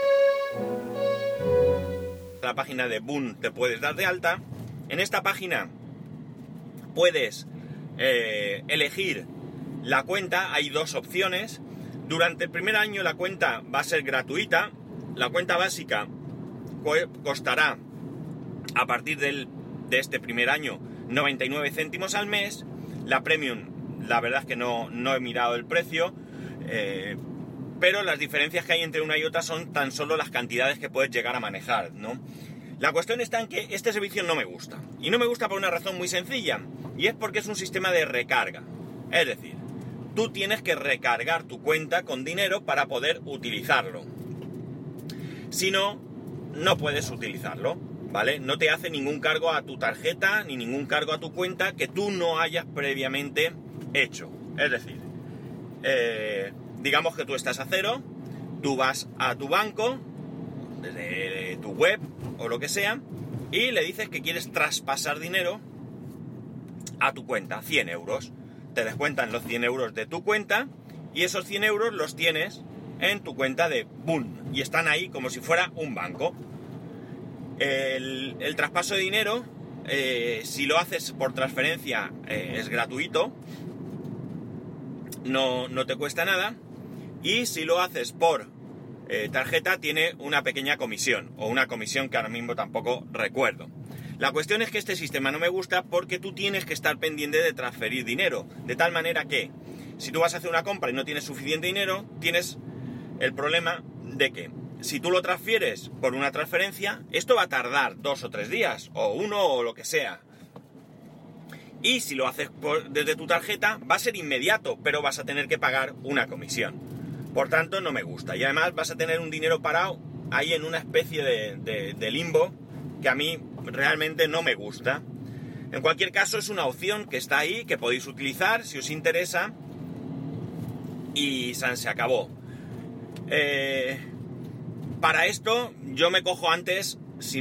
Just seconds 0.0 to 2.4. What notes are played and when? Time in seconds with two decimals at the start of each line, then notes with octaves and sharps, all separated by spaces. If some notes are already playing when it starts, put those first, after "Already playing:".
Already playing: C#5
0.55 A#2 G#3 B3
0.96 C#5
1.37 F2 C#3 F#3 B4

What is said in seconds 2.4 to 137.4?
a la página de Boon te puedes dar de alta. En esta página puedes eh, elegir la cuenta, hay dos opciones. Durante el primer año la cuenta va a ser gratuita, la cuenta básica costará a partir del, de este primer año 99 céntimos al mes. La premium, la verdad es que no, no he mirado el precio, eh, pero las diferencias que hay entre una y otra son tan solo las cantidades que puedes llegar a manejar, ¿no? La cuestión está en que este servicio no me gusta. Y no me gusta por una razón muy sencilla, y es porque es un sistema de recarga. Es decir, tú tienes que recargar tu cuenta con dinero para poder utilizarlo. Si no, no puedes utilizarlo. ¿Vale? No te hace ningún cargo a tu tarjeta ni ningún cargo a tu cuenta que tú no hayas previamente hecho. Es decir, eh, digamos que tú estás a cero, tú vas a tu banco, desde tu web o lo que sea, y le dices que quieres traspasar dinero a tu cuenta, 100 euros. Te descuentan los 100 euros de tu cuenta y esos 100 euros los tienes en tu cuenta de Boon y están ahí como si fuera un banco. El, traspaso de dinero, eh, si lo haces por transferencia, eh, es gratuito, no, no, te cuesta nada. Y si lo haces por eh, tarjeta, tiene una pequeña comisión, o una comisión que ahora mismo tampoco recuerdo. La cuestión es que este sistema no me gusta porque tú tienes que estar pendiente de transferir dinero, de tal manera que si tú vas a hacer una compra y no tienes suficiente dinero, tienes el problema de que si tú lo transfieres por una transferencia, esto va a tardar dos o tres días, o uno o lo que sea. Y si lo haces desde tu tarjeta, va a ser inmediato, pero vas a tener que pagar una comisión. Por tanto, no me gusta. Y además vas a tener un dinero parado ahí en una especie de, de limbo que a mí realmente no me gusta. En cualquier caso, es una opción que está ahí, que podéis utilizar si os interesa. Y se acabó. Eh, para esto yo me cojo antes si